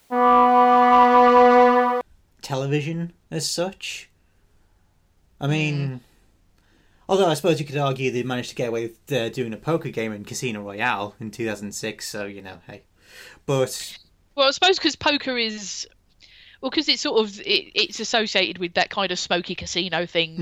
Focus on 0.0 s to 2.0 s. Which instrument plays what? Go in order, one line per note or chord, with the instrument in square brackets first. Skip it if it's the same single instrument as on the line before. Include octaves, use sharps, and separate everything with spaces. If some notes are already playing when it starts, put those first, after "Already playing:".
[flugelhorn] B3 [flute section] B5 D6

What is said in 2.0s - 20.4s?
television as such? I mean, although I suppose you could argue they managed to get away with uh, doing a poker game in Casino Royale in 2006, so you know, hey. But Well, I suppose because poker is, well, because it's sort of it, it's associated with that kind of smoky casino thing